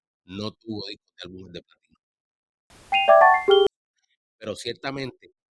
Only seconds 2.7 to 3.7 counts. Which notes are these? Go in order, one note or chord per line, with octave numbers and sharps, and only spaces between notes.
G5 C7 D#7 F7
D5 E5 G5 D6 G#6
F#5 G5 A5 C#6 A6
C7
G4 G#4 G5 F6 G7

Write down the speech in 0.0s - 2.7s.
No tuvo discos de álbumes de platino.